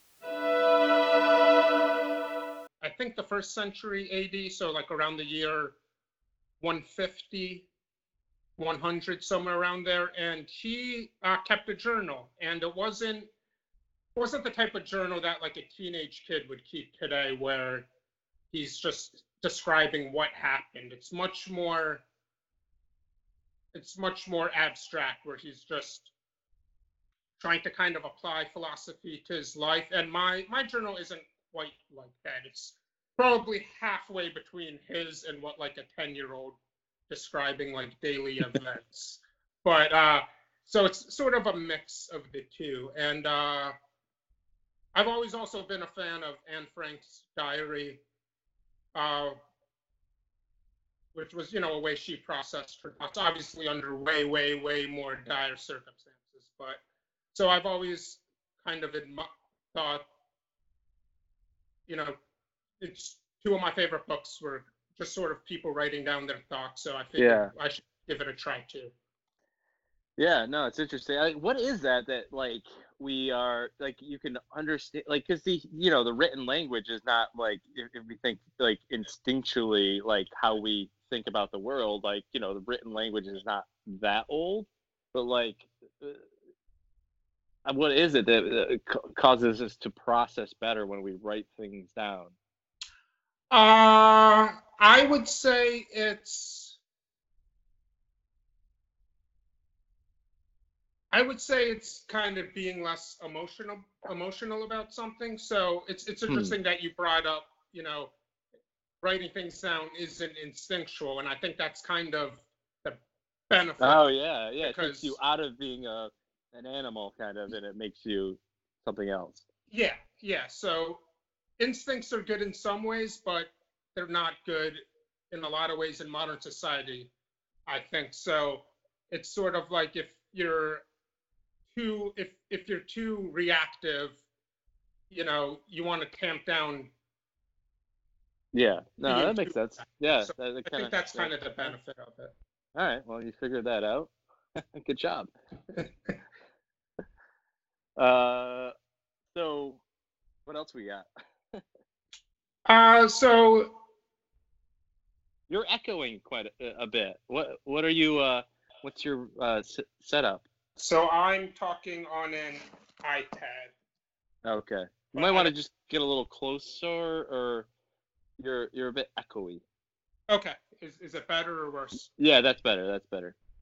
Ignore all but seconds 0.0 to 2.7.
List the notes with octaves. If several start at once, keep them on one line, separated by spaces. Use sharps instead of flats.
D4 B4 E5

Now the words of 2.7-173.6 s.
I think, the first century AD, so like around the year 150, 100, somewhere around there. And he uh, kept a journal, and it wasn't wasn't the type of journal that like a teenage kid would keep today, where he's just describing what happened. It's much more it's much more abstract where he's just trying to kind of apply philosophy to his life. And my my journal isn't quite like that. It's probably halfway between his and what like a 10 year old describing like daily events. But uh so it's sort of a mix of the two. And uh I've always also been a fan of Anne Frank's diary uh, which was, you know, a way she processed her thoughts, obviously under way, way, way more dire circumstances. But so I've always kind of admi- thought, you know, it's two of my favorite books were just sort of people writing down their thoughts. So I think Yeah. I should give it a try too. Yeah, no, it's interesting. Like, what is that that like we are like you can understand like because the you know the written language is not like if, if we think like instinctually like how we think about the world like you know the written language is not that old but like uh, what is it that uh, causes us to process better when we write things down? Uh, I would say it's. I would say it's kind of being less emotional emotional about something. So it's it's Hmm. interesting that you brought up, you know, writing things down isn't instinctual, and I think that's kind of the benefit. Oh yeah, yeah. It takes you out of being a an animal kind of, and it makes you something else. Yeah, yeah. So instincts are good in some ways, but they're not good in a lot of ways in modern society, I think. So it's sort of like if you're too if if you're too reactive, you know, you want to tamp down. Yeah, no, that makes sense. Yeah, So that, that I kinda, think that's kind of the benefit of it. All right, well, you figured that out. Good job. uh, so what else we got? Uh so You're echoing quite a, a bit. What what are you? Uh, what's your uh, s- setup? So I'm talking on an iPad. Okay, you might I want to just get a little closer, or you're you're a bit echoey. Okay. Is is it better or worse? Yeah, that's better. That's better.